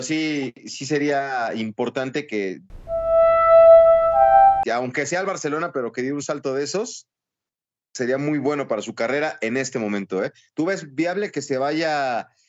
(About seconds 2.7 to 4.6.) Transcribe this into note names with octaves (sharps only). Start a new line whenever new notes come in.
E5
G5